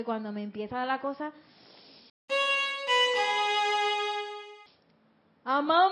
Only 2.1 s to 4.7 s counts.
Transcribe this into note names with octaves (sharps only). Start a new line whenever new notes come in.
C#5
B4
G#4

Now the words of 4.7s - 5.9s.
amado